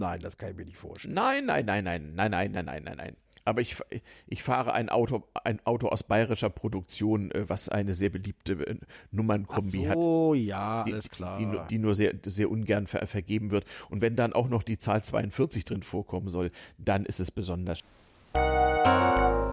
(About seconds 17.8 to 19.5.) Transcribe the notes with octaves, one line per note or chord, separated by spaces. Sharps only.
C2 D#3 F#5
F#2 C4 A#4 C#5
A#2
G#1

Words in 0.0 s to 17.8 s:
Nein, das kann ich mir nicht vorstellen. Nein, nein, nein, nein, nein, nein, nein, nein, nein, nein aber ich, ich fahre ein Auto, ein Auto aus bayerischer Produktion, äh, was eine sehr beliebte äh, Nummernkombi Ach hat. Oh ja, die, alles klar. Die, die, nur sehr, sehr ungern ver vergeben wird. Und wenn dann auch noch die Zahl 42 drin vorkommen soll, dann ist es besonders